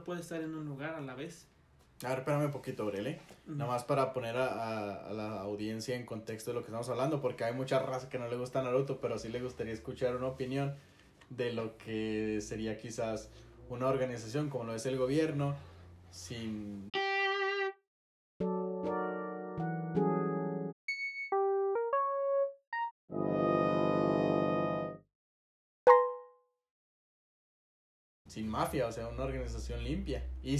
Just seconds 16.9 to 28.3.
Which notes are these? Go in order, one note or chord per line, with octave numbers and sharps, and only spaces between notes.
G4
F#3 A4 D5
D#4 F#4 A#4 D5
E3 F#5
E3 F#3 G3 C#4 G#4 A4
C#7
G4
A#4
C#5
A#5
G1 E3 F3 D#5
B4 G#5 A#5 C6 A#6